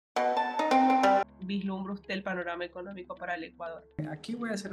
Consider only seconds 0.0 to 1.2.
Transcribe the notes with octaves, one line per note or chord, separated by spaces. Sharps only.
B2
A5
D#4
C4
C4
G3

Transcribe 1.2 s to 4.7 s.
vislumbra usted el panorama económico para el Ecuador? Aquí voy a hacer